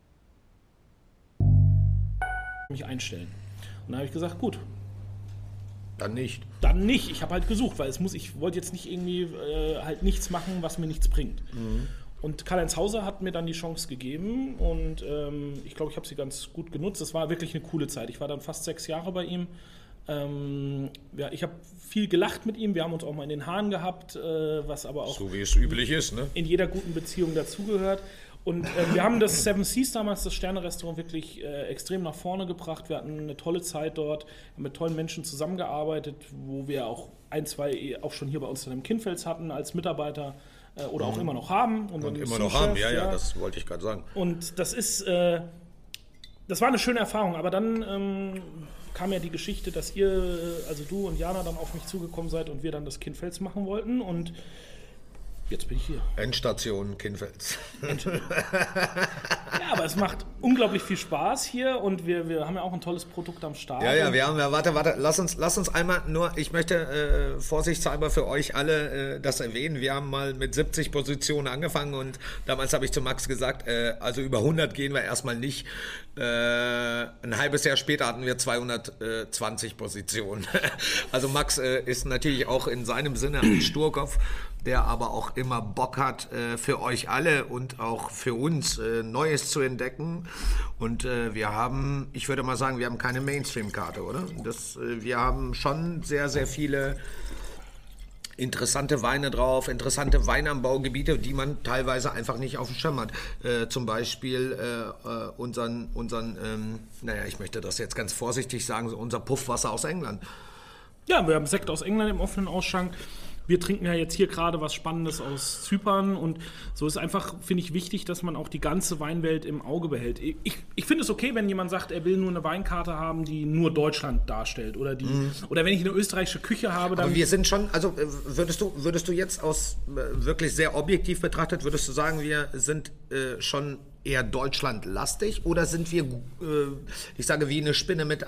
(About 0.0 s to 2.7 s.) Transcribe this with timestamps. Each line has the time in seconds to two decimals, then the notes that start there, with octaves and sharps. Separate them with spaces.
1.40 G1
2.22 F#5